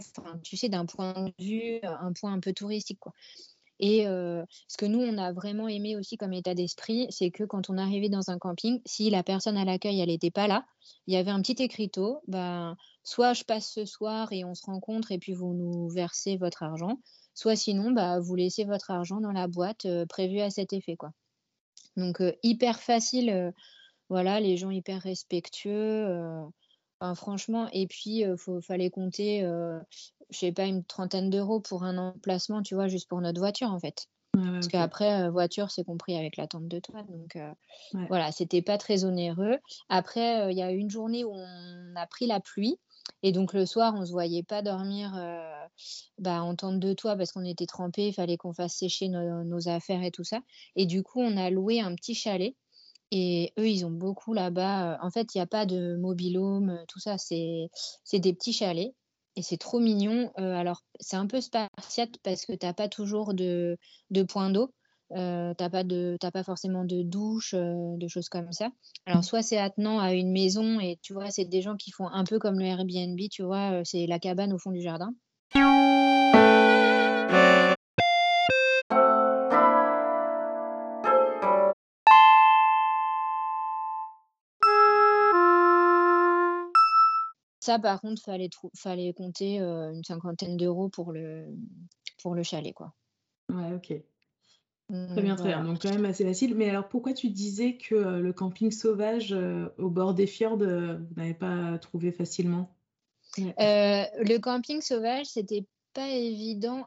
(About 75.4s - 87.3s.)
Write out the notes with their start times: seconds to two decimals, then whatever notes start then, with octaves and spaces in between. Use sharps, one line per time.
75.55 C#4 G5
76.34 A3 B4
77.30 F#3 C4 D5
78.00 F5
78.50 C5
78.90 A3 C4 F#5
79.50 A#3 D4 E4 B5
81.04 G#4 A4 C5
81.42 G3 C#5
82.07 A5 C6
84.63 G#4 E6
85.32 F4
86.75 E6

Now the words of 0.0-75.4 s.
enfin, tu sais, d'un point de vue, un point un peu touristique. Quoi. Et euh, ce que nous, on a vraiment aimé aussi comme état d'esprit, c'est que quand on arrivait dans un camping, si la personne à l'accueil, elle n'était pas là, il y avait un petit écriteau, ben, soit je passe ce soir et on se rencontre et puis vous nous versez votre argent, soit sinon, bah, vous laissez votre argent dans la boîte euh, prévue à cet effet. Quoi. Donc, euh, hyper facile, voilà, les gens hyper respectueux franchement, et puis il euh, fallait compter, euh, je sais pas, une trentaine d'euros pour un emplacement, tu vois, juste pour notre voiture en fait. Parce qu'après, euh, voiture, c'est compris avec la tente de toit. Donc voilà, c'était pas très onéreux. Après, il y a une journée où on a pris la pluie. Et donc le soir, on se voyait pas dormir bah, en tente de toit parce qu'on était trempés, il fallait qu'on fasse sécher nos, affaires et tout ça. Et du coup, on a loué un petit chalet et eux, ils ont beaucoup là-bas. Euh, en fait, il n'y a pas de mobilhome, euh, tout ça. C'est des petits chalets. Et c'est trop mignon. Euh, alors, c'est un peu spartiate parce que tu n'as pas toujours de, de point d'eau. Euh, tu n'as pas, pas forcément de douche, de choses comme ça. Alors, soit c'est attenant à une maison et tu vois, c'est des gens qui font un peu comme le Airbnb, tu vois, c'est la cabane au fond du jardin.